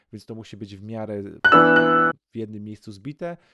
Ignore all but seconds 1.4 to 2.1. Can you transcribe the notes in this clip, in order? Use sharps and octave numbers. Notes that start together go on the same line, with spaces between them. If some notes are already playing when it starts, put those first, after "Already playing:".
F#6
E3 B3 D4 E6
F#6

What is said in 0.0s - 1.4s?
więc to musi być w miarę